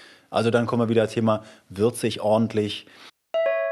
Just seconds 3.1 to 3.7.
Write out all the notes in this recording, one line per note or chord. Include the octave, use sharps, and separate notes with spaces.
E5
C#5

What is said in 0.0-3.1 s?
Also dann kommen wir wieder Thema würzig, ordentlich